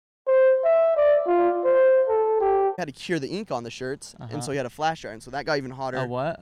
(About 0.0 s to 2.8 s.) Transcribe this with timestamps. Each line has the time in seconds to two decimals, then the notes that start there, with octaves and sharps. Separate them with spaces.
0.28 C5
0.64 E5
0.97 D5
1.27 F4
1.65 C5
2.08 A4
2.40 G4